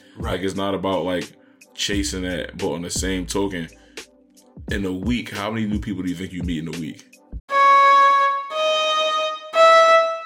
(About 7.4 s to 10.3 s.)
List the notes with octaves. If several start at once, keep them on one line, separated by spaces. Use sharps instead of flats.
C#5
D#5
E5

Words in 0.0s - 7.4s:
Like it's not about like chasing that, but on the same token, in a week, how many new people do you think you meet in a week?